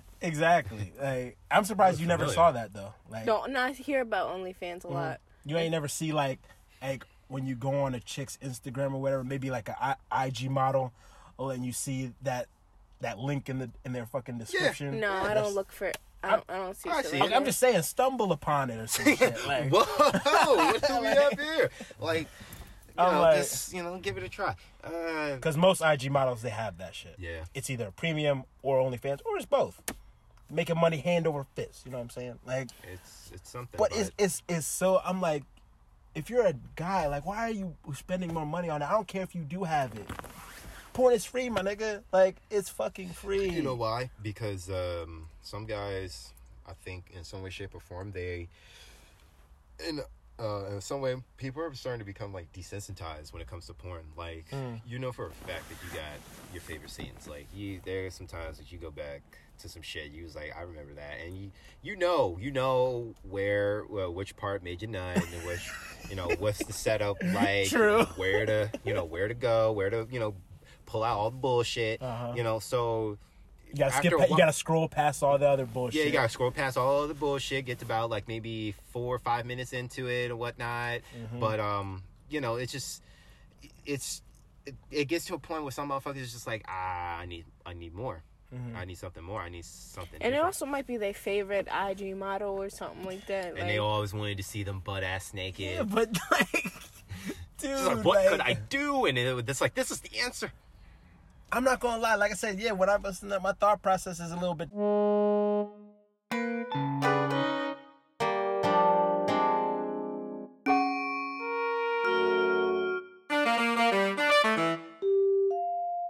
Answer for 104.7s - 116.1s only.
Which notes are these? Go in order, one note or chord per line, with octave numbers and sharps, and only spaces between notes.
G#3
A#3 B4
C#3 A5
D3 G3 G#4 B4 D5
C#4 D#4 B4
G3 A#3
F3 G3 D4
G#3 C4 D4
C#4 G#4 F#5 C#6 D7
A#4
F#2 A3 F#4 F6
D4
A#3
A#3
A#3
G3
D4
D5
A3
E3
G4
F5